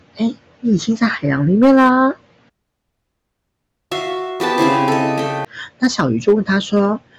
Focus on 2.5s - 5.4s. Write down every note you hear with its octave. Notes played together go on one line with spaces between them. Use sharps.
F#4 E5 F5
B3 G4 B4 A5
C#3 C4 E4 C5
A4 D#5
A3 G5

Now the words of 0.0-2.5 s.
哎，你已经在海洋里面啦。